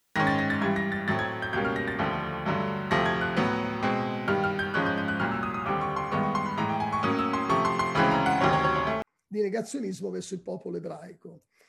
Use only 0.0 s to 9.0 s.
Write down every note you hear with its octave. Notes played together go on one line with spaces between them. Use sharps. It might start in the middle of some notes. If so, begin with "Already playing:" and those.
G#2 D#3 G#3 C#4 A#6
A6
A#6
A6
G2 E3 G3 G#6
A#6
A6
A2 F#3 A3 C4 A6
G#6
G6
C#2 B2 G3 A#3 C#4 G6
F6
A#6
A6
D#2 D3 F3 A3
G2 D3 F#3 A3
D2 C3 F3 A3 A#6
G#6
F#6
A2 F#3 B3
B2 G#3 C4
G2 D#3 G3 F6
F6
G6
G#2 F3 G#3 C#4 F#6
G6
G6
F#6
C2 A#2 F#3 F6
E6
D#6
D#6
D#2 D3 G3 C4 D6
C#6
C6
G2 D#3 G#3 B3 C#6
C#6
C6
B5
A2 E3 G#3 A#5
G5
G#5
C#6
A2 F#3 A#3 C#4 D#6
E6
C6
C3 F3 A3 C#6
C6
C6
D2 C#3 E3 G#3 C4 B5
A#5
F#5
D2 C3 D#3 F#3 C#5
C#5
C#5
C#5
A3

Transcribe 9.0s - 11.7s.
Di negazionismo verso il popolo ebraico.